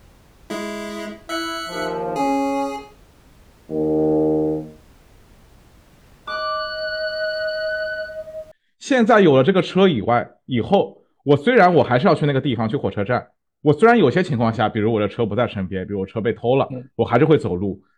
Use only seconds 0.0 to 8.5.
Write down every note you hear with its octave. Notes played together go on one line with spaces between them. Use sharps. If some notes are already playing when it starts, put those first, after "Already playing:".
G#3 E4
E4 E5 F#6 C#7
D#2 F3
C#4 G#4
D#2
D#5 D6 F#6